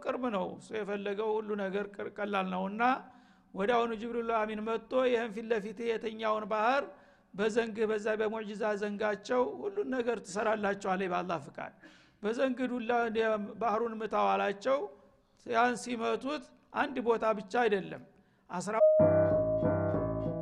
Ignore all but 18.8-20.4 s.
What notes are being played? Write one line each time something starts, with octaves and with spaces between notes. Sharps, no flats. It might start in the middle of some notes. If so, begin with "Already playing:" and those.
Already playing: D#5
G2 E3
A1
G2 E3
A1
E3